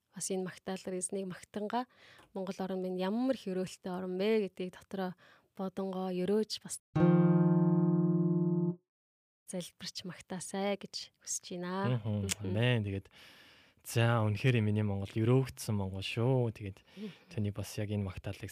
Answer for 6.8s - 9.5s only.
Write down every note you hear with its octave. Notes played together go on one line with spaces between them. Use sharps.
D#3 F3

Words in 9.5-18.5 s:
залбирч магтаасай гэж хүсэж байна. Амен. Тэгээд за үнэхээр миний Монгол өрөөгдсөн Монгол шүү. Тэгээд тэний бас яг энэ магтаалыг